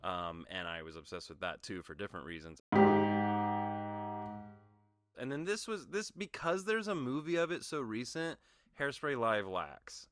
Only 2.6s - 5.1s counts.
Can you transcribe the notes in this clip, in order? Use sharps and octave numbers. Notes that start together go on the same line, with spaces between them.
G#2 G4